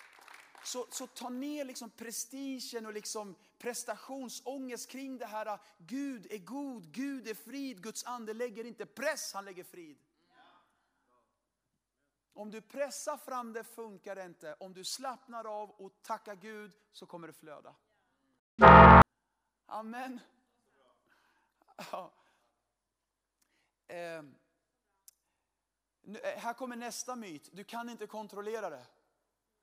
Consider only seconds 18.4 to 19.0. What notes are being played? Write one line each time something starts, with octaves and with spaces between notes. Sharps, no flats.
D2 C3 F3 A3 G#4 A#4